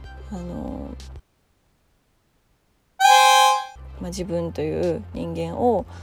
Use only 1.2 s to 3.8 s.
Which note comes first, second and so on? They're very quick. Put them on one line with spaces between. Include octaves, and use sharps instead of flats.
G5 G#5 C5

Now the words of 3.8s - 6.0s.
まあ、自分という人間を